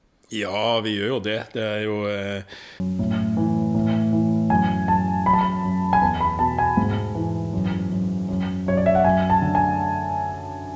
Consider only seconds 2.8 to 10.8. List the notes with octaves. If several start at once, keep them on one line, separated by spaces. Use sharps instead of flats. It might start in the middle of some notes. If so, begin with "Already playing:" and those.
Already playing: F#2
A2
E3
A2
E3
F#2 G#5
F#2 A5
F#2 B5
A5
B5
F#2
G#5
E2 A5
B5
B2 A5
G#5
G#2
E3
F#2
F#2
F#2
F#2 C#5
D5
E5
F#5
F#2 G#5
A5
D3
G#5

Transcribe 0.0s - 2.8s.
ja, vi gjør jo det. Det er jo, eh,